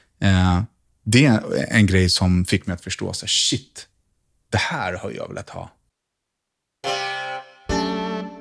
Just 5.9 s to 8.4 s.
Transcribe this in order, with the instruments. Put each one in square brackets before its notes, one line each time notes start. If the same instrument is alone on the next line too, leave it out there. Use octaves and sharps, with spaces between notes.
[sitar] C3 G3 [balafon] F5
[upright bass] F#3 [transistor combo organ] A3 [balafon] C#4 G4 [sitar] D4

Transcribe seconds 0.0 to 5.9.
eh, Det är en grej som fick mig att förstå, så här, shit, det här har jag velat ha.